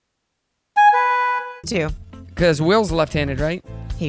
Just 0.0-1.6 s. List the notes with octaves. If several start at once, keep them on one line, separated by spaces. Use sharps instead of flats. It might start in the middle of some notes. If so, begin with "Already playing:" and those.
G#5
B4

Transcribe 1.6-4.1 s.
too. Because Will's left handed, right? He